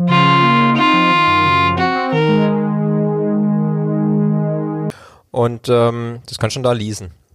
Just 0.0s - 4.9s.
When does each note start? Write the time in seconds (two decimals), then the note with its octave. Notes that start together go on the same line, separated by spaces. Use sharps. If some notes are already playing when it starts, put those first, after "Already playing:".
Already playing: F3
0.09 C#3 F4
0.26 C#3
0.43 A#3
0.59 D#4
0.77 C4 F4
0.93 F3
1.10 D#3
1.27 F#2
1.45 C#3
1.62 F3
1.78 C4 F#4
1.95 C4
2.12 D#3 A#4
2.28 G#3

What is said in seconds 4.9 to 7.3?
Und ähm, das kann schon da leasen